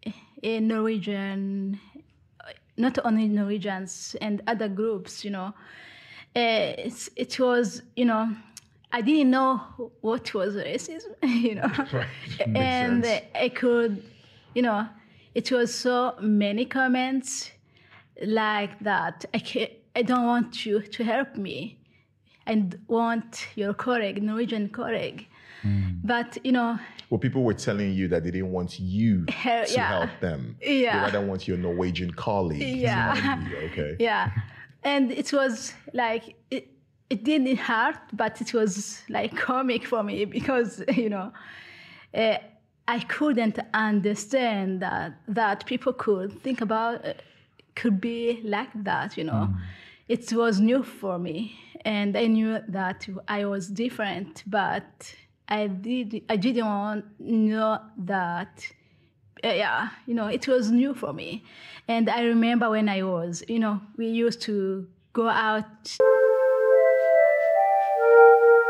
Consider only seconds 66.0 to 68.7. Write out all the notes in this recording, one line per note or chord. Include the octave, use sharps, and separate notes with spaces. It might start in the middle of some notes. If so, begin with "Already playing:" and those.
Already playing: A4 C5
C5
E5
D5
G5
A#4
A#4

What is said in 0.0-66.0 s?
in Norwegian, not only Norwegians and other groups, you know, uh, it's, it was, you know, I didn't know what was racism, you know, Makes and sense. I could, you know, it was so many comments like that. I I don't want you to help me. I want your colleague, Norwegian colleague. But you know, Well, people were telling you that they didn't want you to yeah. help them. Yeah. They rather want your Norwegian colleague. Yeah. Okay. yeah and it was like it, it didn't hurt but it was like comic for me because you know uh, i couldn't understand that that people could think about uh, could be like that you know it was new for me and i knew that i was different but i did i didn't know that uh, yeah, you know, it was new for me. And I remember when I was, you know, we used to go out